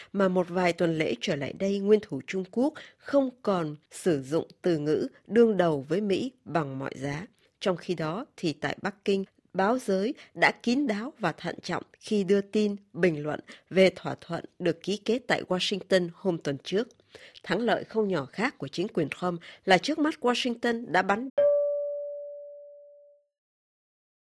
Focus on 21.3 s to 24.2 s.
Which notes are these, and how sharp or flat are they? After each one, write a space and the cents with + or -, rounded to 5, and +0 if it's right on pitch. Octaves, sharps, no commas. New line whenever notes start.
D5 -25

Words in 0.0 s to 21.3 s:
mà một vài tuần lễ trở lại đây nguyên thủ Trung Quốc không còn sử dụng từ ngữ đương đầu với Mỹ bằng mọi giá. Trong khi đó thì tại Bắc Kinh, báo giới đã kín đáo và thận trọng khi đưa tin, bình luận về thỏa thuận được ký kết tại Washington hôm tuần trước. Thắng lợi không nhỏ khác của chính quyền Trump là trước mắt Washington đã bắn